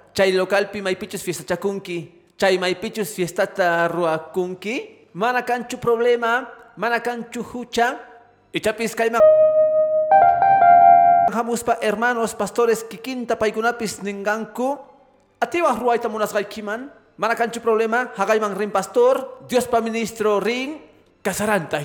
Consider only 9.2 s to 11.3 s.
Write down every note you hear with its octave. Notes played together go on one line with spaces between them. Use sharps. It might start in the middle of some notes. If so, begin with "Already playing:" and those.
Already playing: D#5
G5
F5
G5
F5
G5